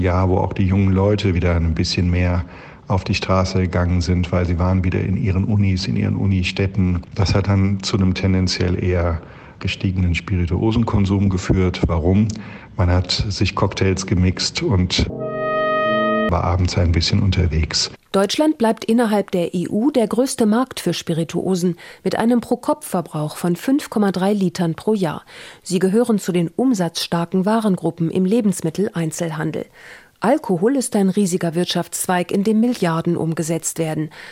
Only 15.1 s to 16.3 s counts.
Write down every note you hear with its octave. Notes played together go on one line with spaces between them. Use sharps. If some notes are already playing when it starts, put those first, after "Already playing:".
Already playing: C3 D#3 A3
D#5
A2 A3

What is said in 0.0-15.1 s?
Jahr, wo auch die jungen Leute wieder ein bisschen mehr auf die Straße gegangen sind, weil sie waren wieder in ihren Unis, in ihren Unistädten. Das hat dann zu einem tendenziell eher gestiegenen Spirituosenkonsum geführt. Warum? Man hat sich Cocktails gemixt und